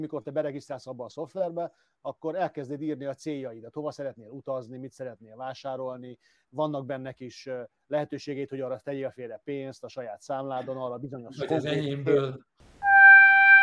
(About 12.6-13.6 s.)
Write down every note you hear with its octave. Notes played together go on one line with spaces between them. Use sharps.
G5